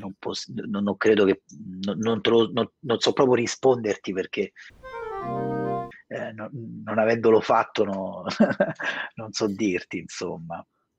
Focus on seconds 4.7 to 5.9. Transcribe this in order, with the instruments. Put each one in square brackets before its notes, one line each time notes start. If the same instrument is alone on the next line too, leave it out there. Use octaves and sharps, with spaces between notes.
[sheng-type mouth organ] C5
A#4
A4
G4
[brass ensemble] C3 G3 A#3 [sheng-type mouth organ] F4
[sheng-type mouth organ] D#4
D#4
F4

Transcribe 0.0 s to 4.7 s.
non, posso, non, non, credo che non, non, lo, non, so proprio risponderti perché